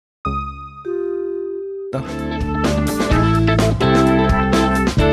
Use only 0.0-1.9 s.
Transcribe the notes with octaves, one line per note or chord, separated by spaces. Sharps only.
C#2 D#6
F4 G4